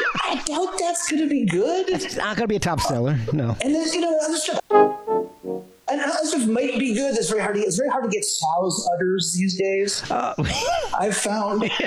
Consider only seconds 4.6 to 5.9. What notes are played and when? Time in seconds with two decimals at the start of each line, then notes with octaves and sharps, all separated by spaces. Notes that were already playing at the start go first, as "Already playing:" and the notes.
4.71 C3 D#3 G#3 C4 G#4
5.07 F2 D3 F#3 A3 A4
5.43 F#2 D#3 F#3 A#3